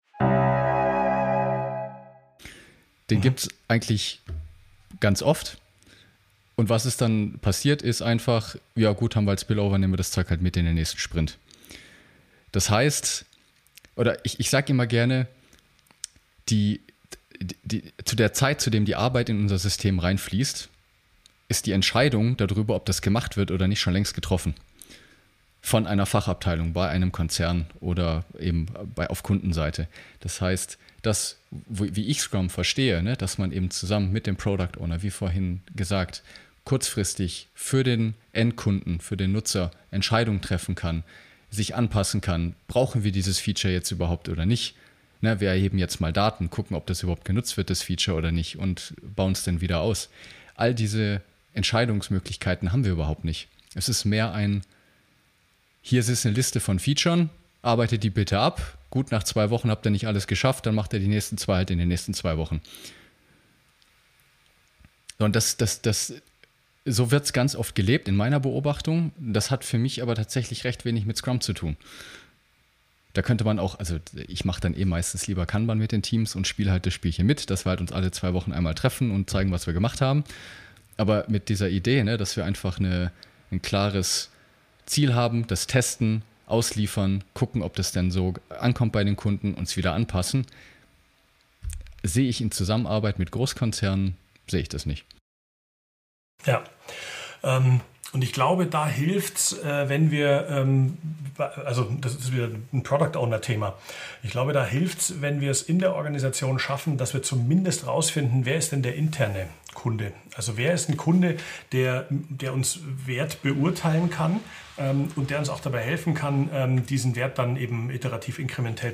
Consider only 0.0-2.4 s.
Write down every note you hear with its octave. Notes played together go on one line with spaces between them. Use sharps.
C2 C#5 E5 G#5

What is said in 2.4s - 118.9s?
Den mhm. gibt es eigentlich ganz oft. Und was ist dann passiert, ist einfach, ja gut, haben wir als Spillover, nehmen wir das Zeug halt mit in den nächsten Sprint. Das heißt, oder ich, ich sage immer gerne, die, die, die, zu der Zeit, zu dem die Arbeit in unser System reinfließt, ist die Entscheidung darüber, ob das gemacht wird oder nicht, schon längst getroffen. Von einer Fachabteilung bei einem Konzern oder eben bei, auf Kundenseite. Das heißt, das, wie ich Scrum verstehe, ne, dass man eben zusammen mit dem Product Owner, wie vorhin gesagt, kurzfristig für den Endkunden, für den Nutzer Entscheidungen treffen kann, sich anpassen kann, brauchen wir dieses Feature jetzt überhaupt oder nicht. Ne, wir erheben jetzt mal Daten, gucken, ob das überhaupt genutzt wird, das Feature oder nicht und bauen es dann wieder aus. All diese Entscheidungsmöglichkeiten haben wir überhaupt nicht. Es ist mehr ein, hier ist eine Liste von Features, arbeitet die bitte ab. Gut, nach zwei Wochen habt ihr nicht alles geschafft, dann macht er die nächsten zwei halt in den nächsten zwei Wochen. Und das, das, das, so wird es ganz oft gelebt in meiner Beobachtung. Das hat für mich aber tatsächlich recht wenig mit Scrum zu tun. Da könnte man auch, also ich mache dann eh meistens lieber Kanban mit den Teams und spiele halt das Spielchen mit, dass wir halt uns alle zwei Wochen einmal treffen und zeigen, was wir gemacht haben. Aber mit dieser Idee, ne, dass wir einfach eine, ein klares Ziel haben, das testen, ausliefern, gucken, ob das denn so ankommt bei den Kunden, uns wieder anpassen. Sehe ich in Zusammenarbeit mit Großkonzernen, sehe ich das nicht. Ja. Ähm, und ich glaube, da hilft es, äh, wenn wir, ähm, also das ist wieder ein Product Owner-Thema. Ich glaube, da hilft es, wenn wir es in der Organisation schaffen, dass wir zumindest rausfinden, wer ist denn der interne Kunde. Also wer ist ein Kunde, der, der uns Wert beurteilen kann ähm, und der uns auch dabei helfen kann, ähm, diesen Wert dann eben iterativ inkrementell